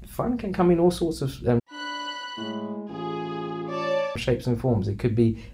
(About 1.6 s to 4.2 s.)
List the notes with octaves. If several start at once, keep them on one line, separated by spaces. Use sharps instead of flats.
D4 B5 F#6
A2 G#3
A1 F4 G#4
C#5 D5 A5